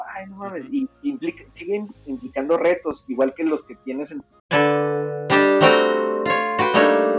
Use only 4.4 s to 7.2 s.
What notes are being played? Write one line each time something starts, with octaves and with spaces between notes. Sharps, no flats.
D3 A4 B4 D5 G#5
G3 D4 G4 D#5 A5
G3 A3 C4 F#4 G5 A#5
F4 C#5
F#4 B4 G5
G3 A3 A#3 D4 D#4 C#5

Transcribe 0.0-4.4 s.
Ay, no mames, y implica, sigue implicando retos, igual que los que tienes en tu